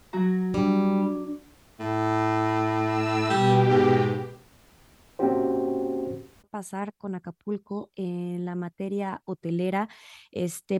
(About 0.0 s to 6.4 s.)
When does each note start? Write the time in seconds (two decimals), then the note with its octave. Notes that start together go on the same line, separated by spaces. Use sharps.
0.13 F#3 F#4 A#5
0.54 G3 D4
1.80 A2
2.82 E6
3.30 B2 G3 G4
3.70 G#2
5.19 A#3 C4 C#4 F#4 G4 C5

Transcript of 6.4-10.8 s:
pasar con Acapulco en la materia hotelera, este,